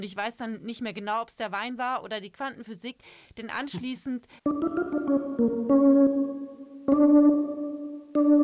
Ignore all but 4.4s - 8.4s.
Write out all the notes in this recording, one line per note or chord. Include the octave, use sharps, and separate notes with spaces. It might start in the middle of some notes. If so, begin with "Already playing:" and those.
D4
E4
F4
D4
C#4
A#3
C#4
C#4
D4
D4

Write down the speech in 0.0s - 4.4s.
ich weiß dann nicht mehr genau, ob es der Wein war oder die Quantenphysik, denn anschließend